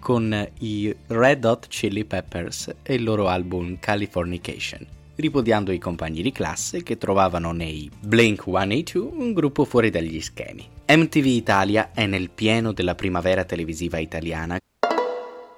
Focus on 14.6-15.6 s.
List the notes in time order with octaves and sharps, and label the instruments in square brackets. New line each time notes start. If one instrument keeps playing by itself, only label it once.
[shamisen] F5
E4
B4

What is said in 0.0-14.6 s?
con i Red Hot Chili Peppers e il loro album Californication ripudiando i compagni di classe che trovavano nei Blink 182 un gruppo fuori dagli schemi. MTV Italia è nel pieno della primavera televisiva italiana